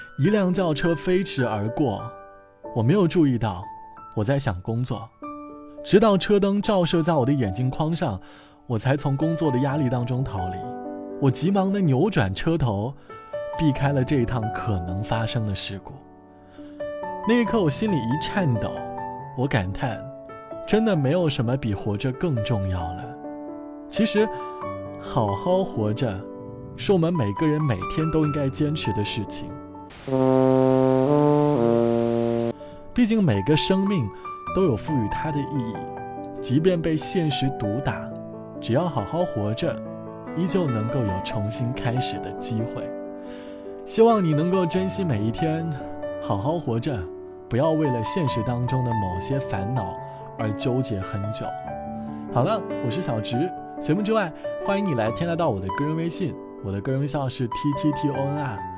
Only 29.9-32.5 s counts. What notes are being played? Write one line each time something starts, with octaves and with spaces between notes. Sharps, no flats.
C3
D3
A#2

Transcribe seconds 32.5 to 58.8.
毕竟每个生命都有赋予它的意义，即便被现实毒打，只要好好活着，依旧能够有重新开始的机会。希望你能够珍惜每一天，好好活着，不要为了现实当中的某些烦恼而纠结很久。好了，我是小直。节目之外，欢迎你来添加到我的个人微信，我的个人微信号是 t t t o n r。